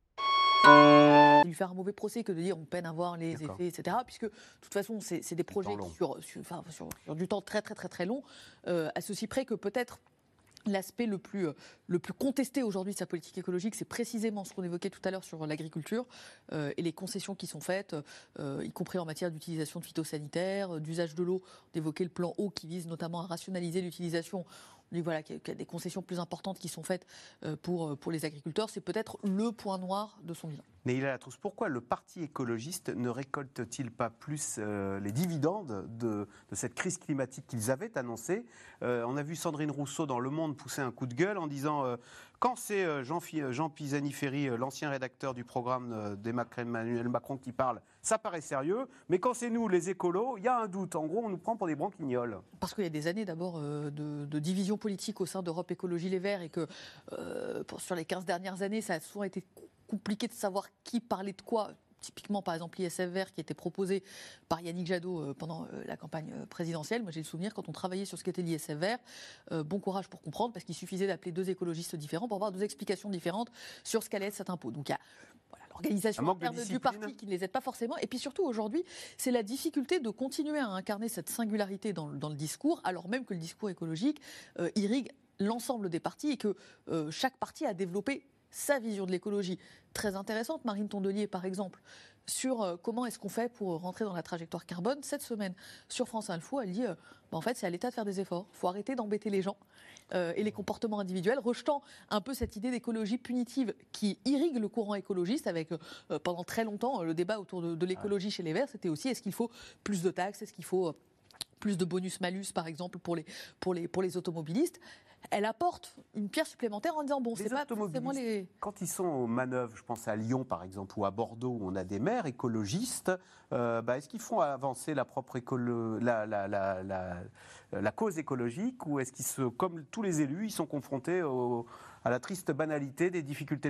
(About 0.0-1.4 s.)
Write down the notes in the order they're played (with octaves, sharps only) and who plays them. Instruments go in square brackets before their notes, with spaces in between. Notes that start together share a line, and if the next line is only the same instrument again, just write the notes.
[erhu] C#6
[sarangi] D3 [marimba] B5 C6 F#6
[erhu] A5